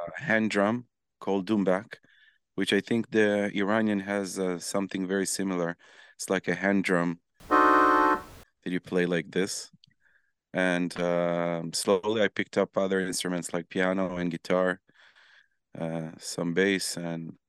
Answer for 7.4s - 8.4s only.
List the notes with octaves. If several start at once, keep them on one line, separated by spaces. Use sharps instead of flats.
D4 D#4 F#4 A4 C5 D#5